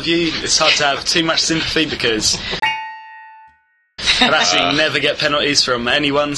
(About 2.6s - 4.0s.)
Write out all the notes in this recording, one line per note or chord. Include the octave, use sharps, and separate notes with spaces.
A5 A#6 C#7 D#7 F7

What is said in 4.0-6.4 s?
Racing never get penalties from anyone.